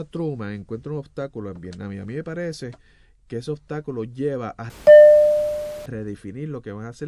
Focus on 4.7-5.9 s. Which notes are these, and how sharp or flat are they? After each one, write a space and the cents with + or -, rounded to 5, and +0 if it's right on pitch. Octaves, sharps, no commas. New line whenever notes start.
D5 +35